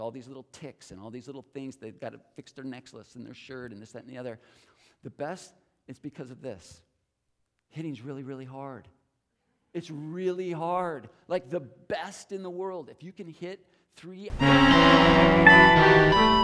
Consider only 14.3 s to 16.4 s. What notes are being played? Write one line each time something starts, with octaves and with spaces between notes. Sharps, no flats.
C#3 C4 C#4 A#5
F#2 E3 C6
F#3 A5 B5
D#3 F#4 G4
G3 A3 B5